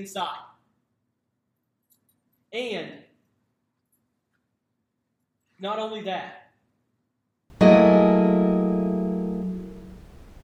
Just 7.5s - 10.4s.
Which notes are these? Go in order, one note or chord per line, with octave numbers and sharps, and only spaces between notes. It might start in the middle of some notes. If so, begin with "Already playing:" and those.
F#3 A3 A#3 E4 G#4 D#5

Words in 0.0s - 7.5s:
inside. And not only that,